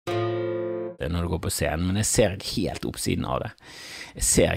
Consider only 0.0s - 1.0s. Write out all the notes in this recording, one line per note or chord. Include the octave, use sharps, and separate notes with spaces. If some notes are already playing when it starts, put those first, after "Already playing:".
A2 F3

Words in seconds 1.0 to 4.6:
når du går på scenen, men jeg ser helt oppsiden av det. Jeg ser